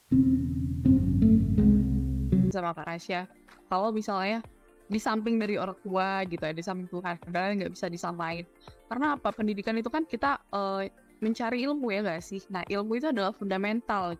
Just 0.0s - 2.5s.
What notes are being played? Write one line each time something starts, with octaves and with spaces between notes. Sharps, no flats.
E1 E2 C#3 C4
G#1 F#2 C#3 C4
A3
C2 C3 G#3
C3 F#3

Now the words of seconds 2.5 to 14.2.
sama Kak Rasya. Kalau misalnya di samping dari orang tua gitu ya, di samping Tuhan, kadang nggak bisa disamain. Karena apa? Pendidikan itu kan kita uh, mencari ilmu ya gak sih? Nah ilmu itu adalah fundamental